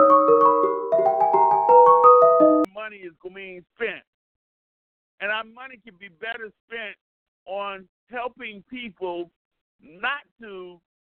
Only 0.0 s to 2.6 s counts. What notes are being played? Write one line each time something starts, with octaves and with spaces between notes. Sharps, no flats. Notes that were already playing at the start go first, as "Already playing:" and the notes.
Already playing: D#4 C#5 D#6 E6
C#6
A#4
C#6
B5
G4
E5
G4
G5
G#5
G4 A#5
G#5
B4 A#5
C#6
B4 D#6
E5
D#4 D#5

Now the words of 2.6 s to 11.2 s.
money is being spent. And our money can be better spent on helping people not to